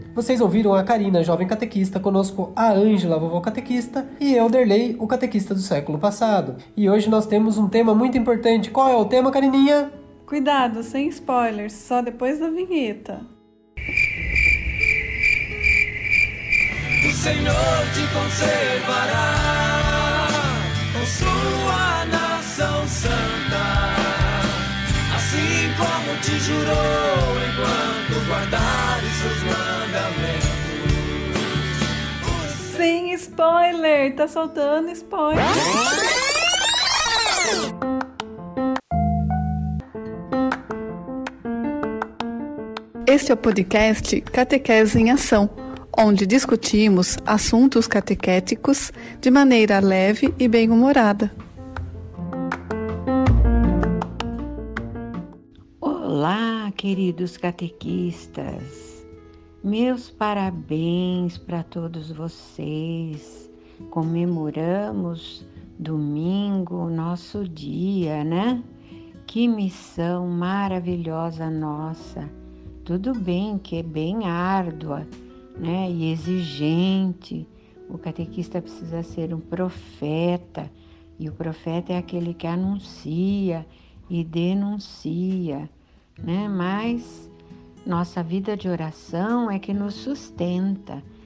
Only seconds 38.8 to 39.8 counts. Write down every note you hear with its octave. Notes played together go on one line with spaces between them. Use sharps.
D#2 D#3 G#3 F5
F#5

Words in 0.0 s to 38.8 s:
Vocês ouviram a Karina, jovem catequista, conosco a Ângela, vovó catequista, e eu, Derlei, o catequista do século passado. E hoje nós temos um tema muito importante. Qual é o tema, Carininha? Cuidado, sem spoilers, só depois da vinheta. O Senhor te conservará com sua nação santa, assim como te jurou enquanto guardares seus mandamentos. Sem spoiler, tá soltando spoiler.